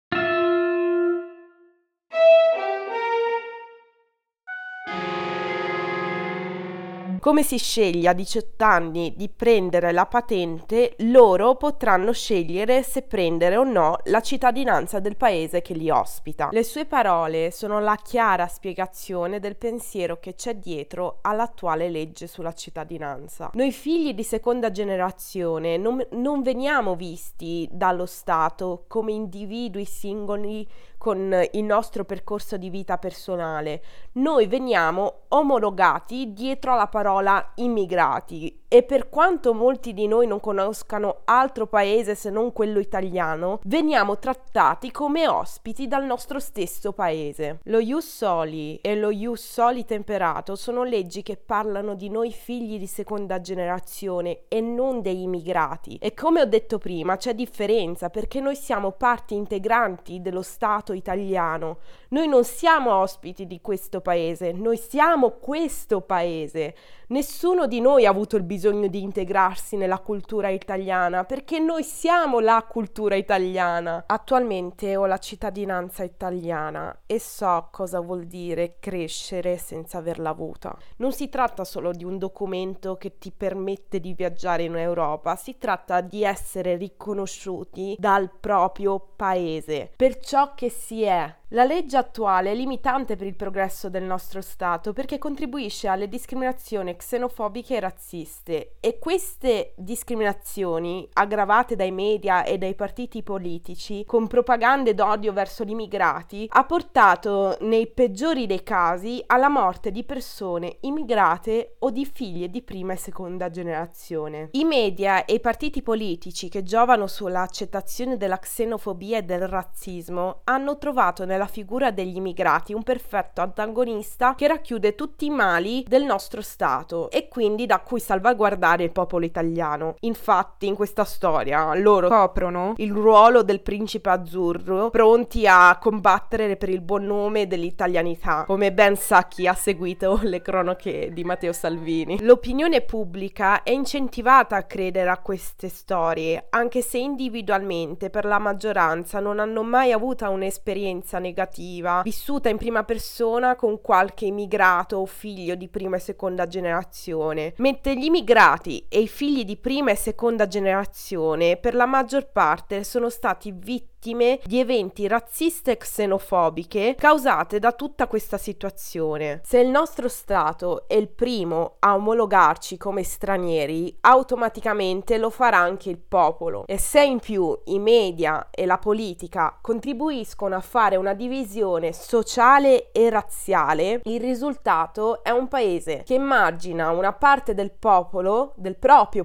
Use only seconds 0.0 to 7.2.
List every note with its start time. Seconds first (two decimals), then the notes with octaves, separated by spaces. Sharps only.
0.12 F4 E5
2.12 E5
2.55 G4
2.89 A#4
4.48 F#5
4.87 F#3 F4 G#4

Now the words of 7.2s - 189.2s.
Come si sceglie a 18 anni di prendere la patente, loro potranno scegliere se prendere o no la cittadinanza del paese che li ospita. Le sue parole sono la chiara spiegazione spiegazione del pensiero che c'è dietro all'attuale legge sulla cittadinanza. Noi figli di seconda generazione non, non veniamo visti dallo Stato come individui singoli con il nostro percorso di vita personale. Noi veniamo omologati dietro alla parola immigrati e per quanto molti di noi non conoscano altro paese se non quello italiano, veniamo trattati come ospiti dal nostro stesso paese. Lo Ius Soli e lo Ius Soli Temperato sono leggi che parlano di noi figli di seconda generazione e non dei immigrati. E come ho detto prima, c'è differenza perché noi siamo parti integranti dello Stato Stato italiano. Noi non siamo ospiti di questo paese, noi siamo questo paese. Nessuno di noi ha avuto il bisogno di integrarsi nella cultura italiana perché noi siamo la cultura italiana. Attualmente ho la cittadinanza italiana e so cosa vuol dire crescere senza averla avuta. Non si tratta solo di un documento che ti permette di viaggiare in Europa, si tratta di essere riconosciuti dal proprio paese per ciò che si è la legge attuale è limitante per il progresso del nostro Stato perché contribuisce alle discriminazioni xenofobiche e razziste e queste discriminazioni, aggravate dai media e dai partiti politici con propagande d'odio verso gli immigrati, ha portato nei peggiori dei casi alla morte di persone immigrate o di figlie di prima e seconda generazione. I media e i partiti politici che giovano sull'accettazione della xenofobia e del razzismo hanno trovato nella la figura degli immigrati un perfetto antagonista che racchiude tutti i mali del nostro Stato e quindi da cui salvaguardare il popolo italiano. Infatti in questa storia loro coprono il ruolo del principe azzurro, pronti a combattere per il buon nome dell'italianità, come ben sa chi ha seguito le cronache di Matteo Salvini. L'opinione pubblica è incentivata a credere a queste storie, anche se individualmente per la maggioranza non hanno mai avuto un'esperienza negativa negativa, vissuta in prima persona con qualche immigrato o figlio di prima e seconda generazione, mentre gli immigrati e i figli di prima e seconda generazione per la maggior parte sono stati vittime di eventi razziste e xenofobiche causate da tutta questa situazione. Se il nostro Stato è il primo a omologarci come stranieri, automaticamente lo farà anche il popolo. E se in più i media e la politica contribuiscono a fare una divisione sociale e razziale, il risultato è un paese che immagina una parte del popolo, del proprio